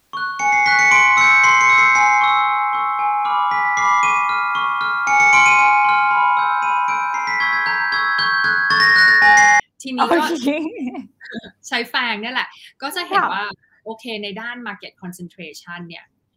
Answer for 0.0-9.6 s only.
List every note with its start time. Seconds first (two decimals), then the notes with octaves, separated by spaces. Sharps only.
0.13 C#6 F#6
0.39 G#5 C#7
0.52 C7
0.66 C#6 F#6 B6
0.79 C#7
0.91 C6 D7
1.17 E6 G6 C#7
1.44 C6 C7
1.61 C#7
1.70 E6 G6
1.78 C7
1.95 G#5 C7
2.21 C#6 E6
2.47 G#5
2.73 C#6 E6
2.99 G#5
3.25 B5 D6 F6
3.51 G#5 B6
3.77 B5 D6 F6 C7
4.03 C#6 D#7
4.29 F6
4.55 C#6
4.81 F6
5.07 G#5 C#7
5.20 C#7
5.33 C6 F6 D7
5.46 D#7
5.59 G#5
5.85 C6 F6
6.11 B5
6.37 E6 G6
6.62 B5 D#7
6.88 E6 G6 D7
7.14 A#5 C7
7.27 B6
7.40 C#6 E6 G6 G#6
7.53 G#6
7.66 A#5 G6
7.92 C#6 E6 G6 G#6
8.18 C#6 G6
8.44 F#6 G#6
8.70 C#6 A6
8.80 A#6
8.89 A6
8.96 F#6 A#6
9.08 A6
9.22 G#5 A#6
9.37 C7